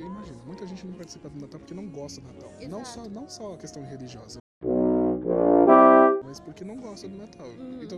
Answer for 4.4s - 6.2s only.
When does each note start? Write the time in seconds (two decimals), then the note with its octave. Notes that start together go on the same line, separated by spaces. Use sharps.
4.64 B1
5.24 A#1
5.67 G3 C4 E4 G4